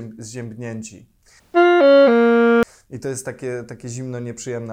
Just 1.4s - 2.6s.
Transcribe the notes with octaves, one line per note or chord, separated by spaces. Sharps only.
F4
C#4
A#3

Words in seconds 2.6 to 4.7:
I to jest takie, takie zimno nieprzyjemne.